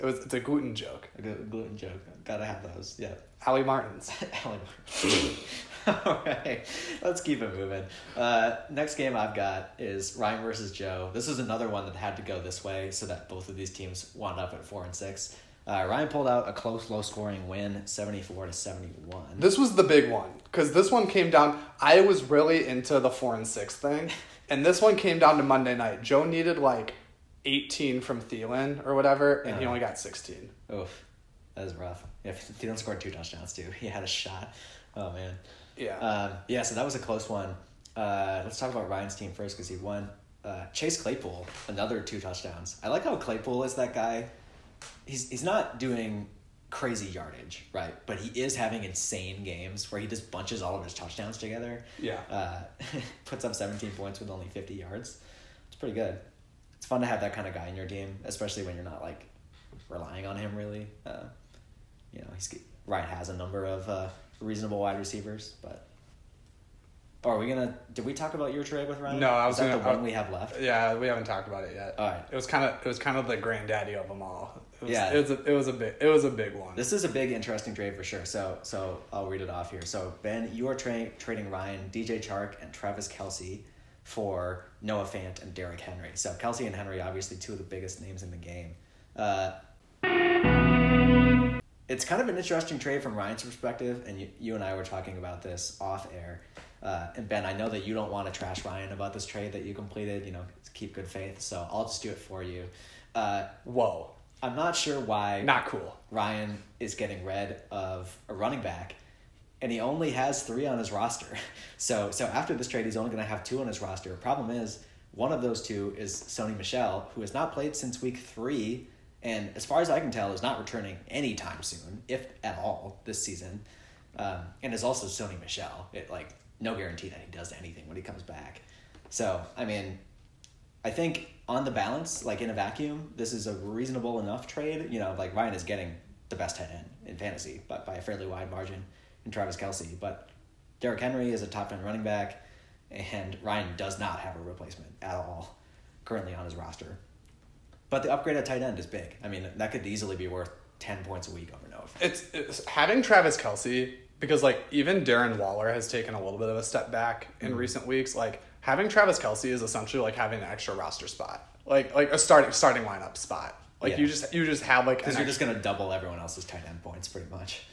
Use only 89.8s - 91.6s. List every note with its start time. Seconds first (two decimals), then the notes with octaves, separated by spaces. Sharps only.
90.04 F4 F#4
90.44 B1 E3 B3 C#4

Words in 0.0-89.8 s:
it was it's a gluten joke. A glu- gluten joke. Gotta have those. Yeah. Ali Martins. Allie Martin's. All right, let's keep it moving. Uh, next game I've got is Ryan versus Joe. This is another one that had to go this way so that both of these teams wound up at four and six. Uh, Ryan pulled out a close, low-scoring win, seventy-four to seventy-one. This was the big one because this one came down. I was really into the four and six thing, and this one came down to Monday night. Joe needed like eighteen from Thielen or whatever, and he Uh-huh. only got sixteen. Oof, that is rough. Yeah, Thielen scored two touchdowns too. He had a shot. Oh man. Yeah. Um, yeah, so that was a close one. Uh, let's talk about Ryan's team first because he won. Uh, Chase Claypool, another two touchdowns. I like how Claypool is that guy. He's he's not doing crazy yardage, right? But he is having insane games where he just bunches all of his touchdowns together. Yeah. Uh, puts up 17 points with only 50 yards. It's pretty good. It's fun to have that kind of guy in your team, especially when you're not like relying on him really. Uh, you know, he's Ryan has a number of uh, reasonable wide receivers, but. Oh, are we gonna? Did we talk about your trade with Ryan? No, I was Is that gonna- the one I- we have left. Yeah, we haven't talked about it yet. All right. It was kind of it was kind of the granddaddy of them all. Was, Yeah. It was a, it was a big it was a big one. This is a big, interesting trade for sure. So, so I'll read it off here. So, Ben, you are tra- trading Ryan, DJ Chark, and Travis Kelce for Noah Fant and Derrick Henry. So, Kelce and Henry, obviously, two of the biggest names in the game. Uh,